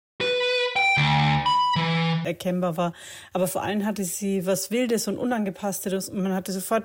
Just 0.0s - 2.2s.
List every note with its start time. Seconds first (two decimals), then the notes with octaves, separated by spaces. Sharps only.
0.21 B4
0.76 G5
0.97 D2
1.46 B5
1.76 E3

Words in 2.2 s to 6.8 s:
erkennbar war. Aber vor allem hatte sie was Wildes und Unangepasstes. Und man hatte sofort